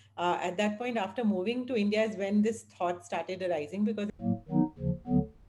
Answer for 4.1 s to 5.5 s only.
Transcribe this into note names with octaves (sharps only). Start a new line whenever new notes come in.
A2 F#3 A#3
D#3 F#3 B3 D#4
D#2 C#3 F3
D2 D3 F#3 B3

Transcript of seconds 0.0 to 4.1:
uh, at that point after moving to india is when this thought started arising because